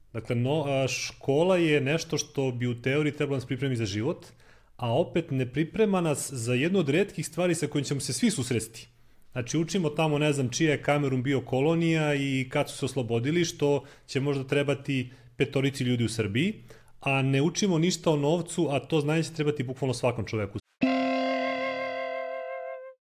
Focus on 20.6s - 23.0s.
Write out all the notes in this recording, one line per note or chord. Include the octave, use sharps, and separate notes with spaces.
C4 C5 E5 F5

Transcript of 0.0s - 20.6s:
Dakle, no, škola je nešto što bi u teoriji trebalo nas pripremi za život, a opet ne priprema nas za jednu od redkih stvari sa kojim ćemo se svi susresti. Znači, učimo tamo, ne znam, čija je Kamerun bio kolonija i kad su se oslobodili, što će možda trebati petorici ljudi u Srbiji, a ne učimo ništa o novcu, a to znanje će trebati bukvalno svakom čoveku u